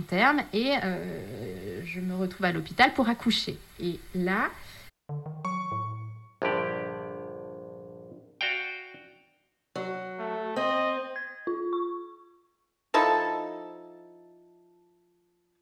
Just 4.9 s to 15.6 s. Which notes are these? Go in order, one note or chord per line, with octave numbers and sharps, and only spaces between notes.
D3
D#3
F#3 C#6
A2
A#1 G2 D3 G4 D5
F#4 D5 F5 G5
F#3
A3
C4 D#5
G#6
F4
C#6
F3 D#4 E4 A4